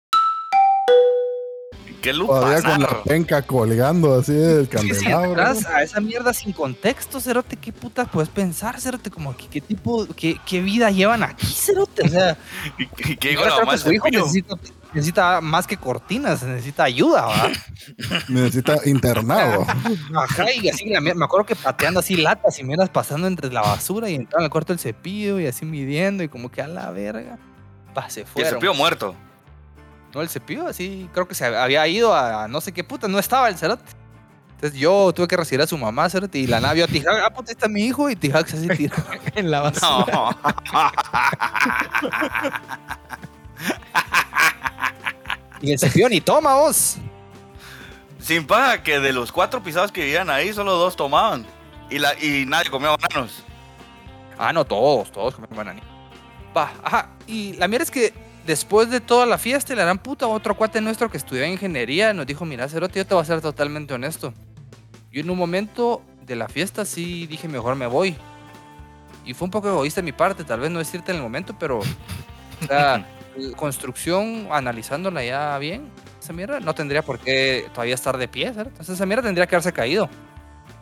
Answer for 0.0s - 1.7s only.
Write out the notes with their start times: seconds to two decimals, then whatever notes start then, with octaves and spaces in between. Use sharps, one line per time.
0.13 E6
0.53 G5
0.88 B4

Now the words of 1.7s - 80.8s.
¿Qué Todavía con la penca colgando así del candelabro. entras a esa mierda sin contexto, Cerote, ¿qué putas puedes pensar, Cerote? Como que qué tipo, qué, qué vida llevan aquí, Cerote. O sea, ¿Y ¿Qué, que del su hijo necesita, necesita más que cortinas, necesita ayuda, ¿va? Necesita internado. Ajá, y así, la mier- me acuerdo que pateando así latas y mierdas pasando entre la basura y entrando al cuarto del cepillo y así midiendo y como que a la verga. Pa, se Y el cepillo muerto. No, el cepillo así, creo que se había ido a no sé qué puta, no estaba el cerote. Entonces yo tuve que recibir a su mamá, cerote, y la nave vio a Tijac, ah, puta, está mi hijo, y Tijac se así tiró. en la basura. No. Y el cepillo ni toma vos. Sin paga que de los cuatro pisados que vivían ahí, solo dos tomaban. Y, la, y nadie comía bananos. Ah, no, todos, todos comieron banani. Va, ajá. Y la mierda es que después de toda la fiesta, la gran puta, otro cuate nuestro que estudió ingeniería nos dijo, mira, Cerote, yo te voy a ser totalmente honesto. Yo en un momento de la fiesta sí dije, mejor me voy. Y fue un poco egoísta de mi parte, tal vez no decirte en el momento, pero... O sea, construcción, analizándola ya bien, esa mierda no tendría por qué todavía estar de pie, ¿cierto? Entonces esa mierda tendría que haberse caído.